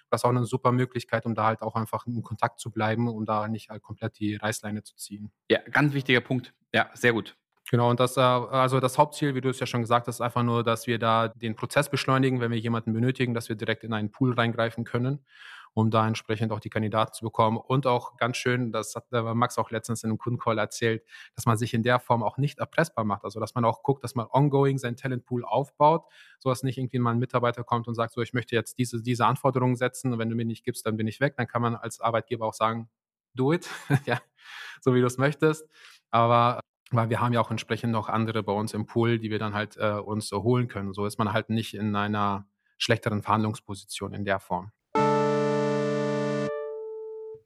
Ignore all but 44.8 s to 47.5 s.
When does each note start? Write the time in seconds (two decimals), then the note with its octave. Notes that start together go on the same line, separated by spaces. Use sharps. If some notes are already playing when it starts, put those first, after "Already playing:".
44.95 C#3 G#3 D4 A4 D5